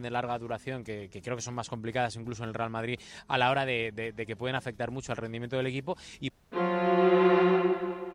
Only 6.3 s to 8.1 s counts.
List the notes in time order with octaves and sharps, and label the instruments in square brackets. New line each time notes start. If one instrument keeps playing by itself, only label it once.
[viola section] F3 F#3 F4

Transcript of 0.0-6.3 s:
de larga duración que, que creo que son más complicadas incluso en el Real Madrid a la hora de, de, de que pueden afectar mucho al rendimiento del equipo y